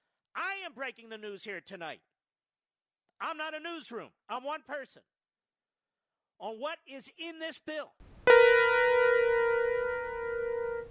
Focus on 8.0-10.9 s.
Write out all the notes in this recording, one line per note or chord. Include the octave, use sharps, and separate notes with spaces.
A#4 B4